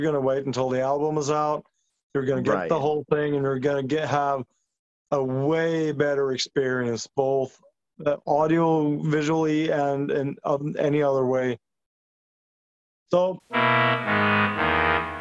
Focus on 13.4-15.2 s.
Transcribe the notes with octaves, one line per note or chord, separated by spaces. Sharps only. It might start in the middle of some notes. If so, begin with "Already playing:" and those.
B2 A#3 E4
G#2 D#3 G#3 B3
E2 D#3 A#3